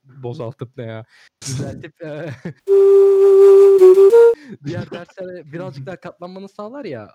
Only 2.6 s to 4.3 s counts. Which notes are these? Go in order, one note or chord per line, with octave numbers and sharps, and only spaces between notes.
G4
F#4
G4
A#4